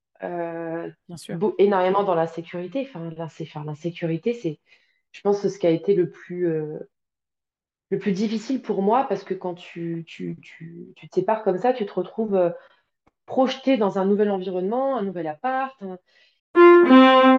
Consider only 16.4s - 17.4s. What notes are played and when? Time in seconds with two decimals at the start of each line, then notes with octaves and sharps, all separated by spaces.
16.56 F4
16.85 C4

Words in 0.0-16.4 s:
euh, bien sûr. beau- énormément dans l'insécurité. Enfin, l'insé- enfin, l'insécurité, c'est, je pense, que ce qui a été le plus, euh, le plus difficile pour moi, parce que quand tu, tu, tu, tu te sépares comme ça, tu te retrouves euh, projeté dans un nouvel environnement, un nouvel appart,